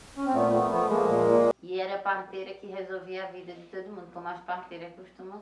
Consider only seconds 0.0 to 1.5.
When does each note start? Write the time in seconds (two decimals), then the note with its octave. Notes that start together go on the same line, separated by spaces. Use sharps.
0.17 C#4
0.26 C4
0.34 A#2 A3 B3
0.52 F3 A3 B3
0.70 F3 A3 B3
0.88 F3 G#3 A#3
1.07 A#2
1.25 A#2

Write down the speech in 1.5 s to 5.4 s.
E era a parteira que resolvia a vida de todo mundo, como as parteiras costumam